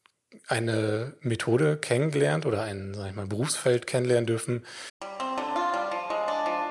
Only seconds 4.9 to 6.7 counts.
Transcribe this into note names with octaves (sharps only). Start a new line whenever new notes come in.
G3
C4
D3
F4
G3
F3
G#3
D4
F3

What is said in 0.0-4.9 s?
eine Methode kennengelernt oder ein, sag ich mal, Berufsfeld kennenlernen dürfen,